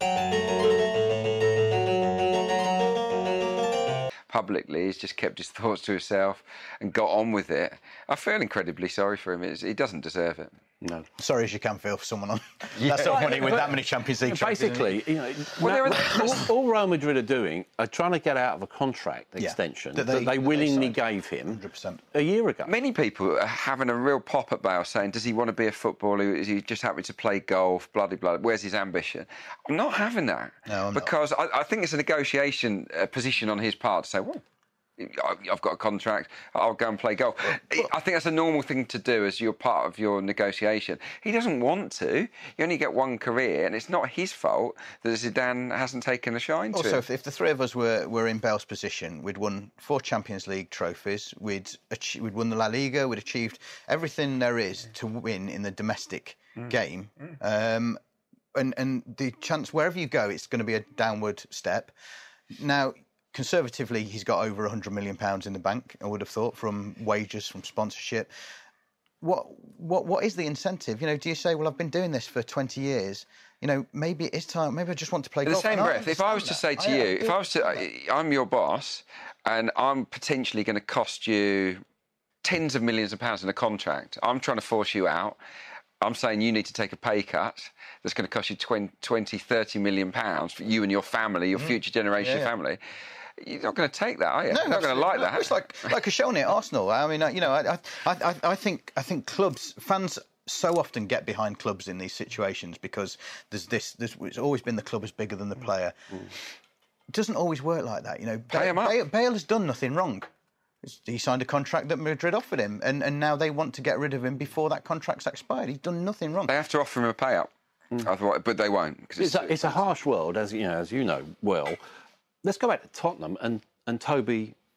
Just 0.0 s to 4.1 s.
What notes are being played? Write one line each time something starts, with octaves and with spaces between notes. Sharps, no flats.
F#3 G5
F#2 A5
A3 A#5
F#2 A#5
A3 C6
A#5
A3
A2
A2
A2
A2 A#5
A2
F#3
F#3
F#2
F#3
A3 A#5
F#3 A#5
C6
F#3 A#5
A#3
A#3
F#2
F#3
A#3
A#3
A5
C4 G5
C3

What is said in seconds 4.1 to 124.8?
Publicly, he's just kept his thoughts to himself and got on with it. I feel incredibly sorry for him. It's, he doesn't deserve it. No. Sorry as you can feel for someone on yeah. that sort of money with that many Champions League trophies. Basically, you know, well, all, all, Real Madrid are doing are trying to get out of a contract extension yeah. that, they, that they willingly that they gave him 100%. a year ago. Many people are having a real pop at Bale saying, does he want to be a footballer? Is he just happy to play golf? Bloody bloody. Where's his ambition? I'm not having that. No, I'm because I, I, think it's a negotiation uh, position on his part to say, well, I've got a contract. I'll go and play golf. I think that's a normal thing to do as you're part of your negotiation. He doesn't want to. You only get one career, and it's not his fault that Zidane hasn't taken a shine also, to. Also, if, the three of us were, were in Bale's position, we'd won four Champions League trophies. We'd we'd won the La Liga. We'd achieved everything there is to win in the domestic mm. game. Mm. Um, and and the chance wherever you go, it's going to be a downward step. Now conservatively, he's got over 100 million pounds in the bank. I would have thought from wages, from sponsorship. What what what is the incentive? You know, do you say, well, I've been doing this for 20 years. You know, maybe it's time. Maybe I just want to play in golf. the same breath. If I was to say to I, you, if I was to, I'm your boss, and I'm potentially going to cost you tens of millions of pounds in a contract. I'm trying to force you out. I'm saying you need to take a pay cut that's going to cost you 20, 20 30 million pounds for you and your family, your mm. future generation yeah. family you're not going to take that, are you? No, you're not going to like that. It's like like Koscielny at Arsenal. I mean, you know, I, I, I, I think I think clubs fans so often get behind clubs in these situations because there's this. There's, it's always been the club is bigger than the player. Mm. It doesn't always work like that. You know, Pay Bale, Bale, Bale has done nothing wrong. He signed a contract that Madrid offered him, and, and now they want to get rid of him before that contract's expired. He's done nothing wrong. They have to offer him a payout, mm. but they won't. It's, it's, a, it's a harsh world, as you know, as you know well let's go back to Tottenham and, and Toby